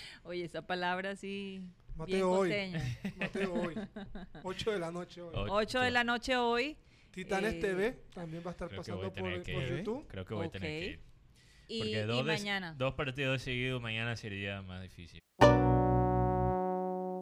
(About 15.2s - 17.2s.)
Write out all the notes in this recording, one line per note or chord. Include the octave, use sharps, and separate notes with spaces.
B1 B2 F#3 D4 A#4 B4 D5